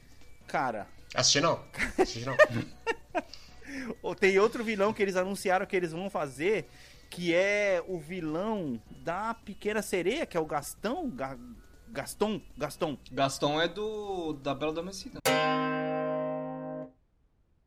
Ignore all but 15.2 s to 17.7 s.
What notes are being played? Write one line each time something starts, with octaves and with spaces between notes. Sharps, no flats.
D#3 C4